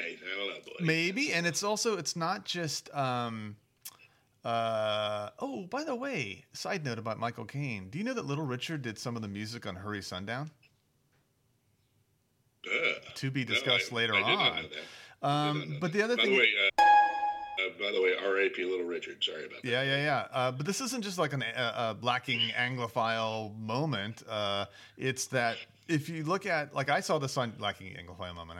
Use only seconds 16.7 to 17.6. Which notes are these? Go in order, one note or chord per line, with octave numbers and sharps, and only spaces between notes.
G#5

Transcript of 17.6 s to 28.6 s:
uh, by the way, R.A.P. Little Richard. Sorry about that. Yeah, yeah, yeah. Uh, but this isn't just like an, a, a lacking Anglophile moment. Uh, it's that if you look at, like, I saw this on lacking Anglophile moment.